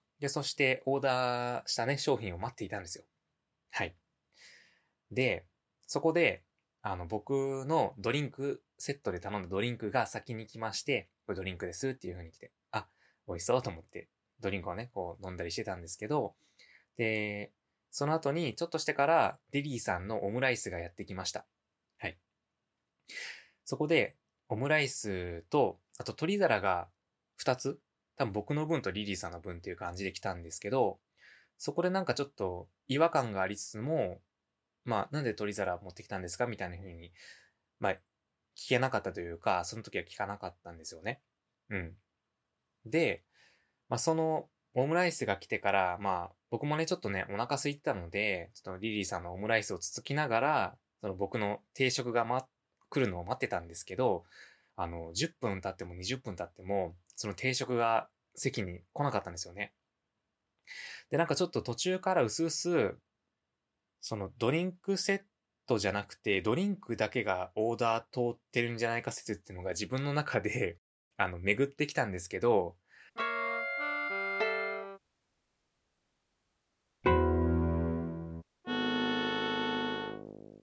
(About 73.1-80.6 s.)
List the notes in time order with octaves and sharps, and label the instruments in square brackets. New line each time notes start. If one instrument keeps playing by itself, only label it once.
[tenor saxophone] A#3 [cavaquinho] C#5 E5 C#6 [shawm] F5
[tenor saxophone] D4
G3
[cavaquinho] A4 E5
[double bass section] E2 [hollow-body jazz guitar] F#4 C5 B5
[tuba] G#1 [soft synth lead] B3 [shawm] F#4 [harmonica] A4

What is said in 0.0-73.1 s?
で、そしてオーダーしたね、商品を待っていたんですよ。はい。で、そこで、あの、僕のドリンク、セットで頼んだドリンクが先に来まして、これドリンクですっていう風に来て、あ、美味しそうと思って、ドリンクをね、こう飲んだりしてたんですけど、で、その後にちょっとしてからデリーさんのオムライスがやってきました。はい。そこで、オムライスと、あと鶏皿が 2つ 多分僕の分とリリーさんの分っていう感じで来たんですけど、そこでなんかちょっと違和感がありつつも、まあ、なんで鶏皿持ってきたんですか？みたいな風に、まあ、聞けなかったというか、その時は聞かなかったんですよね。うん。で、まあ、そのオムライスが来てから、まあ、僕もね、ちょっとね、お腹空いてたので、ちょっとリリーさんのオムライスをつつきながら、その僕の定食がま、来るのを待ってたんですけど、あの、10分経っても20分経っても、その定食が席に来なかったんですよね。で、なんかちょっと途中から薄々、そのドリンクセットじゃなくて、ドリンクだけがオーダー通ってるんじゃないか説っていうのが自分の中で、あの、巡ってきたんですけど、